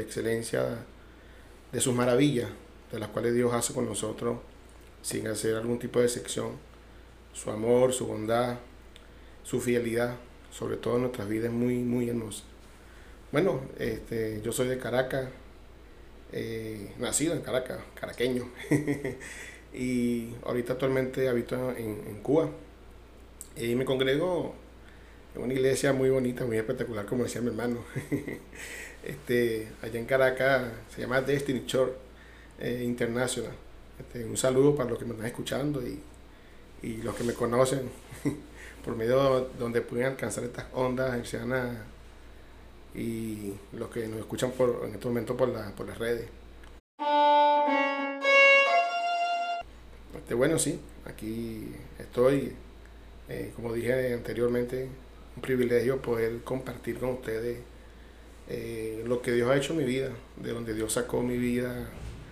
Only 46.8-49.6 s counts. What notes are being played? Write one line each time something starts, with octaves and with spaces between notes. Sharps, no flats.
D4
C#4
C#5
F5